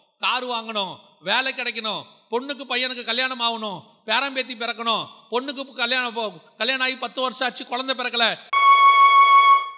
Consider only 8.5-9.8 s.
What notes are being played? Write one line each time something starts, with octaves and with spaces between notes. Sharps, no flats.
C#6